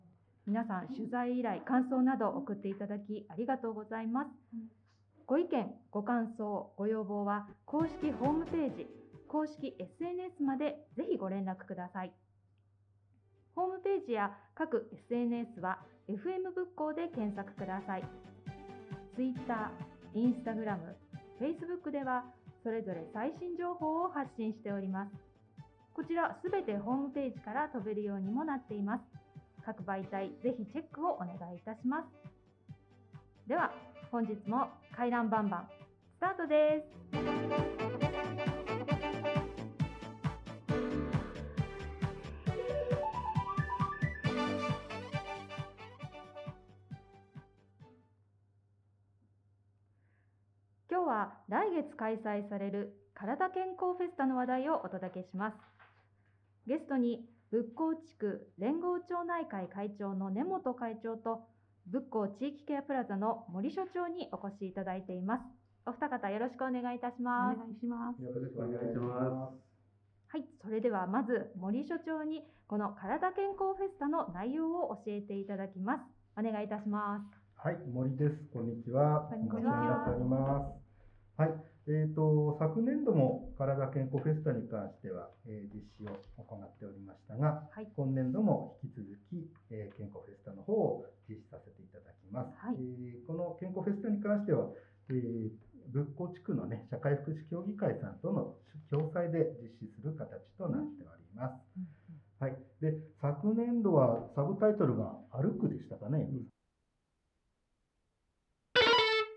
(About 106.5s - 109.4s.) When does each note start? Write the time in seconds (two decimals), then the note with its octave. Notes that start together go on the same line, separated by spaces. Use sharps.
108.76 B4
108.82 A4
108.87 A#4
108.93 B5
108.98 A4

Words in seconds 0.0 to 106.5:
皆さん取材依頼感想など送っていただきありがとうございますご意見ご感想ご要望は公式ホームページ 公式 SNS までぜひご連絡ください。ホームページや各 SNS は FM 仏教で検索ください。Twitter、Instagram、Facebook ではそれぞれ最新情報を発信しております。こちらすべてホームページから飛べるようにもなっています。各媒体ぜひチェックをお願いいたします。では本日も回覧バンバンスタートです。今日は来月開催される体健康フェスタの話題をお届けします。ゲストに仏光地区連合町内会会長の根本会長と仏光地域ケアプラザの森所長にお越しいただいていますお二方よろしくお願いいたしおます願いします。よろしくお願いします。はい、それではまず森所長にこの体健康フェスタの内容を教えていただきますお願いいたしますはい、森です。こんにちは。こんにちは。はい、えっ、と昨年度も体健康フェスタに関しては、えー実施を行っておりましたが、はい。今年度も引き続き、えー健康フェスタの方を実施させていただきます。はい。えーこの健康フェスタに関しては、えー仏光地区のね社会福祉協議会さんとの共催で実施する形となっております。はい、で昨年度はサブタイトルが「歩く」でしたかね、